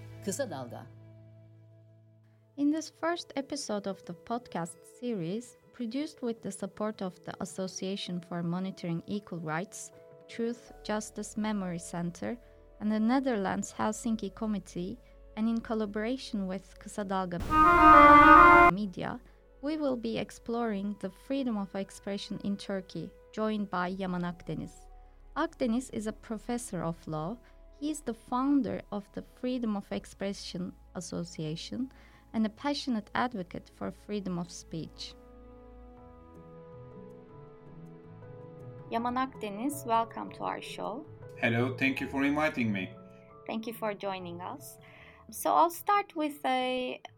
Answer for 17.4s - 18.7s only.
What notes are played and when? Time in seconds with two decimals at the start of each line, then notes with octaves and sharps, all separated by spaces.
17.51 D#4
17.64 F4
17.78 D#4
17.93 D4
18.08 D4
18.22 D#4
18.36 F4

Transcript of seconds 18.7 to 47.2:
Media, we will be exploring the freedom of expression in Turkey, joined by Yaman Akdeniz. Akdeniz is a professor of law. He is the founder of the Freedom of Expression Association and a passionate advocate for freedom of speech. Yaman Akdeniz, welcome to our show. Hello, thank you for inviting me. Thank you for joining us. So, I'll start with a